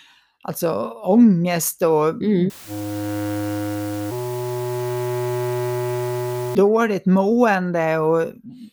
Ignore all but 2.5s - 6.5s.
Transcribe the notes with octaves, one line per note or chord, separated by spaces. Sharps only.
G#2
B2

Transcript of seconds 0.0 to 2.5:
alltså, ångest och Mm.